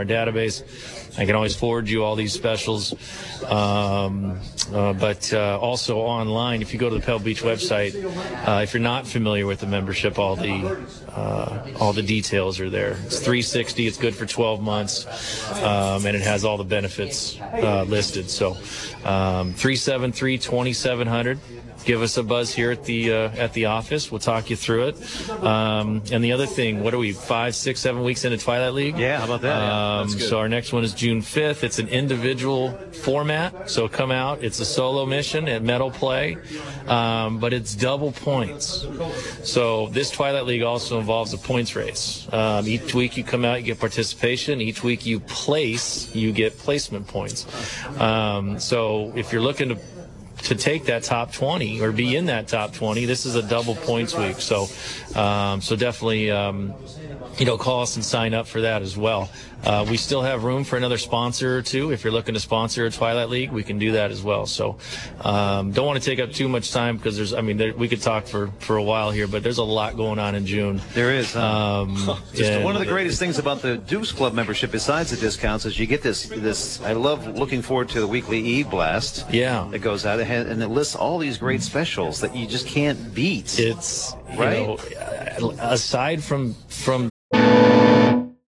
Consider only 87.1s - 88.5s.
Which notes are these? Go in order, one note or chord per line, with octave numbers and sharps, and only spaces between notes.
D#2 A#2 A3 B3 D4 B4